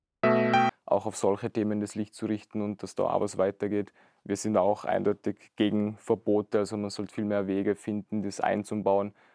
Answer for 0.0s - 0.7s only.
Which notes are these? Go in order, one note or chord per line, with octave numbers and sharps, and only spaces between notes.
B2 A3 E5
G5